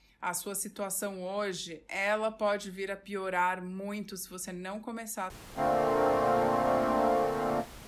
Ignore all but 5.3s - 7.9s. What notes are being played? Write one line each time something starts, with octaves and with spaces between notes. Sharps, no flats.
A#2 D3 A3 A#3 C4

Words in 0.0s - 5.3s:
a sua situação hoje, ela pode vir a piorar muito se você não começar a